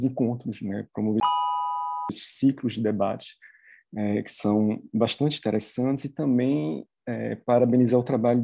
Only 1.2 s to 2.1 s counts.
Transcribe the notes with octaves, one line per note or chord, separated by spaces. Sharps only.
G#5 B5 D#6